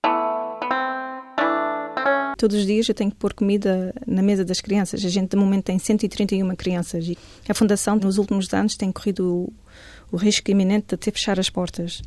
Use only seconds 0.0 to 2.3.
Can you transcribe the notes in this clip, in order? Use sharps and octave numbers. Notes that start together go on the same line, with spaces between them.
E3 A3 B3
B3
C4
E3 A3 D4
C4
C#4